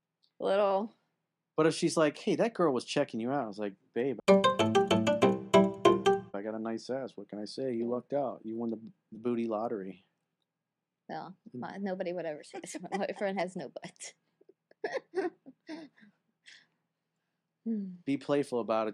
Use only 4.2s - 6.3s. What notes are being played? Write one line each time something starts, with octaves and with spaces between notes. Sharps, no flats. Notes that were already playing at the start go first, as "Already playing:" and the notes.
G3 D5
C5
A2 A4
G4
A2 A4
D4
C2 C4
G3 E4
C2 F4
G4